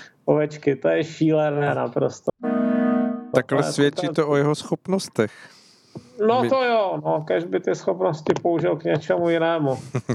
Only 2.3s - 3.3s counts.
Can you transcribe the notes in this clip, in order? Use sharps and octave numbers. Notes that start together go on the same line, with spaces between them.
D#3 G3 A3 B3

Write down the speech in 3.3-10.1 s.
Takhle to svědčí to, to o jeho schopnostech. No to jo, no, kež by ty schopnosti použil k něčemu jinému.